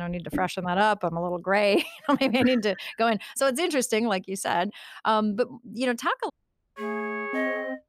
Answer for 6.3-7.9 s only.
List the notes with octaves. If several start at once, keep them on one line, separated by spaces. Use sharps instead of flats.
A3 G#4 C#5
C4 D#5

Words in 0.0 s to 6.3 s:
don't need to freshen that up. I'm a little gray. maybe I need to go in. So it's interesting, like you said. Um, but you know, talk a